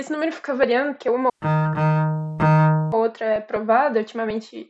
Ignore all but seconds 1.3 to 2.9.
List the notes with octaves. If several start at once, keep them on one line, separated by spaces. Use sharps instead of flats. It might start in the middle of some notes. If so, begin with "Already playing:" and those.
D#3
D#3
D#3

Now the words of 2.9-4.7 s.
ou outra é provada. Ultimamente,